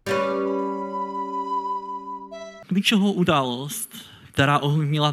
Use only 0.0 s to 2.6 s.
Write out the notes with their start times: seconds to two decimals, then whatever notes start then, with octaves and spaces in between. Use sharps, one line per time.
0.06 G3 C#4 B4
0.44 B5
2.31 E5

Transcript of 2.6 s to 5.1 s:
klíčovou událost, která ovlivnila